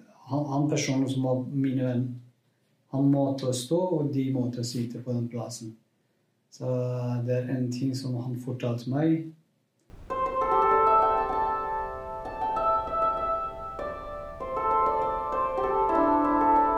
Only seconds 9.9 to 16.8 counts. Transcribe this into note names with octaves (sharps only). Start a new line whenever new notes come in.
C5
C5
A4
G4
A4
D5
E5
G5
A5
G5 A5
A5
G5
E5
E5
E5
E5
D5
C5
A4
C5
D5
D5
C5
G4
A4
E4
D4
E4
A4
D5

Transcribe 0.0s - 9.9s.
han, han personen som var min venn, han måtte stå, og de måtte sitte på den plassen. Så det er en ting som han fortalte meg.